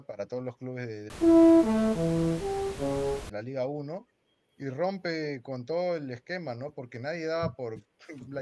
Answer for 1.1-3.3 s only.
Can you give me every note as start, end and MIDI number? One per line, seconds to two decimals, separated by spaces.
1.22 1.63 64
1.64 1.93 57
1.96 2.34 52
2.41 2.70 67
2.79 3.14 49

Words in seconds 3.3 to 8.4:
la Liga 1 y rompe con todo el esquema, ¿no? Porque nadie daba por la